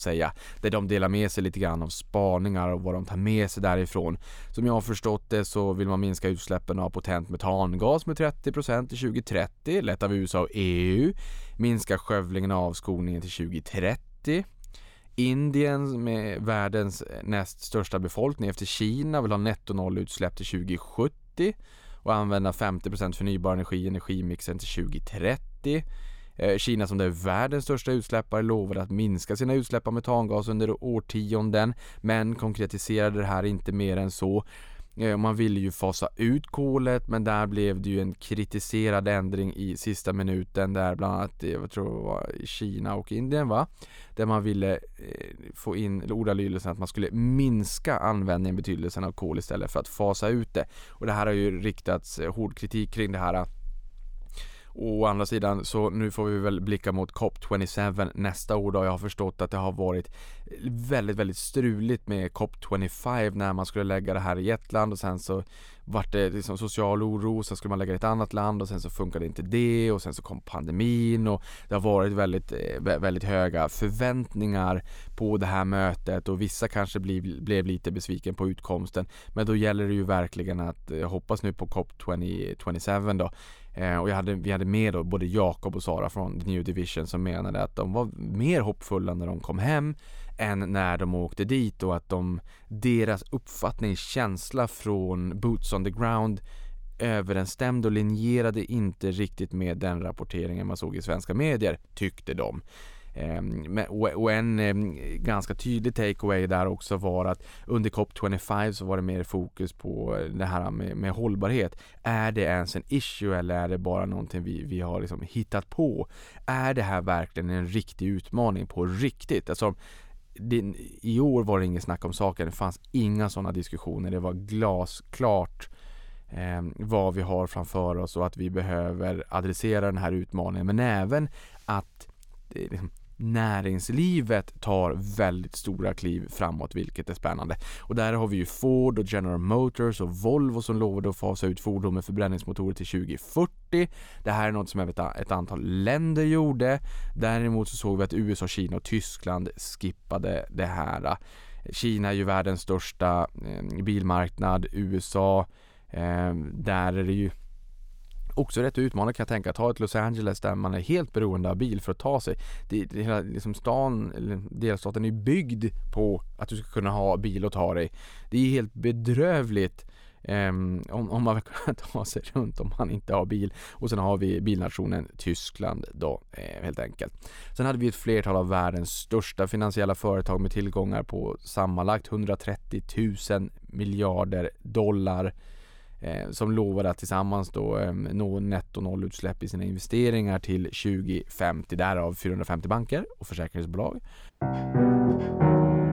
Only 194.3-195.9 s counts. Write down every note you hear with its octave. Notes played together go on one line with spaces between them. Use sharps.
C2
B2 G3 B3
E1
D#2 D#3 F#3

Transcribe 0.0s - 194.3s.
säga. Där de delar med sig lite grann av spaningar och vad de tar med sig därifrån. Som jag har förstått det så vill man minska utsläppen av potent metangas med 30% till 2030, lett av USA och EU. Minska skövlingen av avskogningen till 2030. Indien med världens näst största befolkning efter Kina vill ha nettonollutsläpp till 2070 och använda 50% förnybar energi i energimixen till 2030. Eh, Kina som är världens största utsläppare lovade att minska sina utsläpp av metangas under årtionden men konkretiserade det här inte mer än så. Eh, man ville ju fasa ut kolet men där blev det ju en kritiserad ändring i sista minuten där bland annat, eh, jag tror det var Kina och Indien va? Där man ville eh, få in ordalydelsen att man skulle minska användningen, betydelsen av kol istället för att fasa ut det. Och det här har ju riktats hård kritik kring det här Å andra sidan så nu får vi väl blicka mot COP27 nästa år då. Jag har förstått att det har varit väldigt, väldigt struligt med COP25 när man skulle lägga det här i ett land och sen så vart det liksom social oro, sen skulle man lägga det i ett annat land och sen så funkade inte det och sen så kom pandemin och det har varit väldigt, eh, väldigt höga förväntningar på det här mötet och vissa kanske blev, blev lite besviken på utkomsten. Men då gäller det ju verkligen att eh, hoppas nu på COP27 då Eh, och jag hade, vi hade med då både Jakob och Sara från The New Division som menade att de var mer hoppfulla när de kom hem än när de åkte dit och att de, deras uppfattning, känsla från Boots on the ground överensstämde och linjerade inte riktigt med den rapporteringen man såg i svenska medier, tyckte de. Ehm, och en ehm, ganska tydlig takeaway där också var att under COP25 så var det mer fokus på eh, det här med, med hållbarhet. Är det ens en issue eller är det bara någonting vi, vi har liksom hittat på? Är det här verkligen en riktig utmaning på riktigt? Alltså, det, I år var det inget snack om saken, det fanns inga sådana diskussioner, det var glasklart eh, vad vi har framför oss och att vi behöver adressera den här utmaningen men även att eh, liksom, näringslivet tar väldigt stora kliv framåt vilket är spännande. Och där har vi ju Ford och General Motors och Volvo som lovade att fasa ut fordon med förbränningsmotorer till 2040. Det här är något som ett antal länder gjorde. Däremot så såg vi att USA, Kina och Tyskland skippade det här. Kina är ju världens största eh, bilmarknad. USA, eh, där är det ju också rätt utmanande kan jag tänka. Ta ett Los Angeles där man är helt beroende av bil för att ta sig. Det, det, hela liksom stan, delstaten är byggd på att du ska kunna ha bil och ta dig. Det är helt bedrövligt Um, om, om, man vill kunna ta sig runt om man inte har bil. Och sen har vi bilnationen Tyskland då eh, helt enkelt. Sen hade vi ett flertal av världens största finansiella företag med tillgångar på sammanlagt 130 000 miljarder dollar eh, som lovade att tillsammans då eh, nå netto nollutsläpp i sina investeringar till 2050. Därav 450 banker och försäkringsbolag